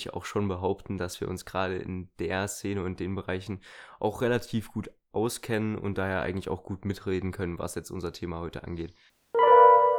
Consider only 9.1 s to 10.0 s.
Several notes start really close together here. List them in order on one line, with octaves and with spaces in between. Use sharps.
A#4 B5 D5 B4 F5